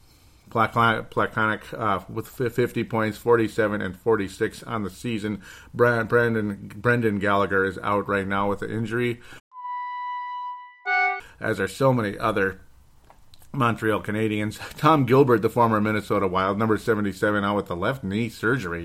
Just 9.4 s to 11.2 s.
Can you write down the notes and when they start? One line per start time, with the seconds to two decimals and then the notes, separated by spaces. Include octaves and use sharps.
9.54 B5
10.86 G4 F#5